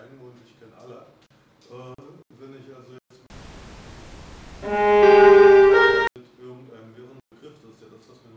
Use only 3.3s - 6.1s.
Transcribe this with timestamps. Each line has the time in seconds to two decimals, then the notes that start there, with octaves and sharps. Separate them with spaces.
4.67 G#3
5.03 G4
5.72 A#4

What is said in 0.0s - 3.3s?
einen Mund, ich kenne alle. Äh, wenn ich also jetzt